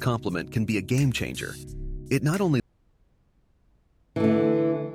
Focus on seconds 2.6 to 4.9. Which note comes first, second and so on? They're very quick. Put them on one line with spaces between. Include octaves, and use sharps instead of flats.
E3 A3 D3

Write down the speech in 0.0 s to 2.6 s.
compliment can be a game changer. It not only